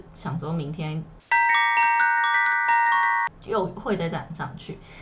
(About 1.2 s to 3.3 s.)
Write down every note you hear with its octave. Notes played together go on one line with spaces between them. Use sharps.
A#5 G6 B6
A#6 C#7
D6
A#5
G6
F#6 G6
A#6
D6
G6 B6
F#6
G6
A#5 A#6
A#6
C#6
G6 B6